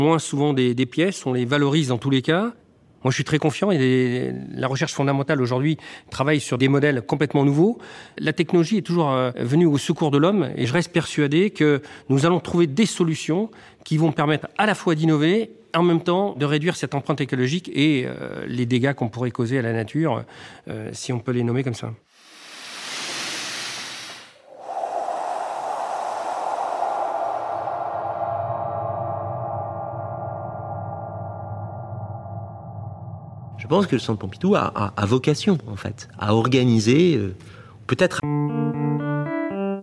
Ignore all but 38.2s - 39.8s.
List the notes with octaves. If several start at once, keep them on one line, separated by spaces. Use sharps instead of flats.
D3
A#3
D3
D4
E4
G3